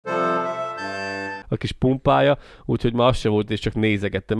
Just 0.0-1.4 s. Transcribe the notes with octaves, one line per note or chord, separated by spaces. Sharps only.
C3 F3 G3 A4 C5
E5
G2 A5 G6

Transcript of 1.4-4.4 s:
a kis pumpája, úgyhogy már az se volt, és csak nézegettem.